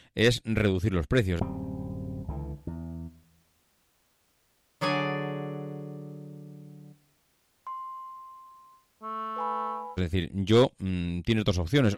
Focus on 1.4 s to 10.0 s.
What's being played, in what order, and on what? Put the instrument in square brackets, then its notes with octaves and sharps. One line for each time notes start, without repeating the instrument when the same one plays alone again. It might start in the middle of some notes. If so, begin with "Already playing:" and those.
[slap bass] D1 F#2 G3 C4
C#2 D3 E3
E2
[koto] D3 F#3 G#4 D5 G#5
[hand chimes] C6
[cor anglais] A3
[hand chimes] B4 G#5 B5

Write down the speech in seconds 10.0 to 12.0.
Es decir, yo mm, tienes dos opciones.